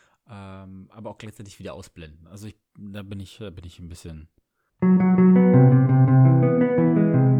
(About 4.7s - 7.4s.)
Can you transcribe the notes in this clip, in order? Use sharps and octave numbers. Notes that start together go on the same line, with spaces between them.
F#3
F#3
F#3
B3
C3
C3
C3
C3
E3
B3
B3
E3
G#3
C3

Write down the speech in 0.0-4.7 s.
ähm, aber auch gleichzeitig wieder ausblenden. Also ich, da bin ich, bin ich ein bisschen